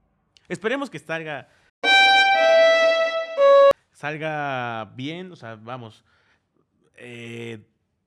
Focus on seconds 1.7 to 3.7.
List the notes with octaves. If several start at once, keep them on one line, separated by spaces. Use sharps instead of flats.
G5
E5
C#5